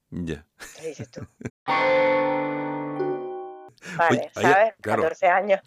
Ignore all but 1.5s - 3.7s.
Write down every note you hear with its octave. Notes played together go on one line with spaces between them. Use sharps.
D3 B3 D4 D#4 C5 G5 A#5 C#6
F#4 G5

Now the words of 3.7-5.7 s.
Vale, ¿sabes? 14 años.